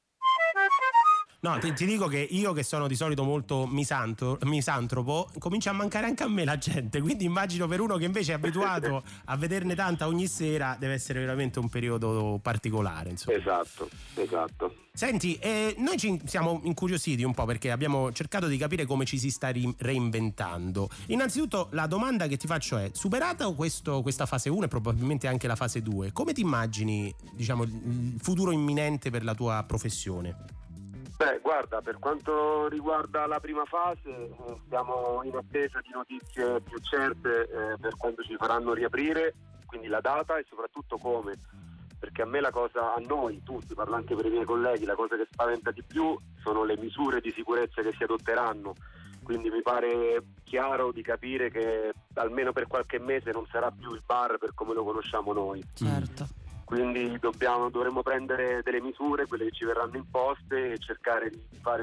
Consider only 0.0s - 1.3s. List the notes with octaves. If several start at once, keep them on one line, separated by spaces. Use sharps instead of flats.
C6
E5
G4
C#6
C5
A#5
D#6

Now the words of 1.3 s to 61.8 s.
No, ti, ti dico che io che sono di solito molto misanto- misantropo, comincia a mancare anche a me la gente, quindi immagino per uno che invece è abituato a vederne tanta ogni sera deve essere veramente un periodo particolare, insomma. esatto, esatto. Senti, eh, noi ci siamo incuriositi un po' perché abbiamo cercato di capire come ci si sta ri- reinventando. Innanzitutto la domanda che ti faccio è, superata questo- questa fase 1 e probabilmente anche la fase 2, come ti immagini diciamo, il futuro imminente per la tua professione? Beh, guarda, per quanto riguarda la prima fase, eh, siamo in attesa di notizie più certe eh, per quando ci faranno riaprire, quindi la data e soprattutto come. Perché a me la cosa, a noi tutti, parlo anche per i miei colleghi, la cosa che spaventa di più sono le misure di sicurezza che si adotteranno. Quindi mi pare chiaro di capire che almeno per qualche mese non sarà più il bar per come lo conosciamo noi Certo. Quindi dobbiamo, dovremo prendere delle misure, quelle che ci verranno imposte e cercare di fare